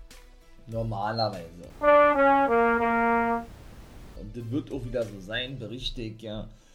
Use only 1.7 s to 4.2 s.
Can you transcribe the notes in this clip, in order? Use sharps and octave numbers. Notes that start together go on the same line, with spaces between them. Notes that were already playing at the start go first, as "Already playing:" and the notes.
D4
C#4
A#3
A#3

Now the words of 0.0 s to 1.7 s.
Normalerweise.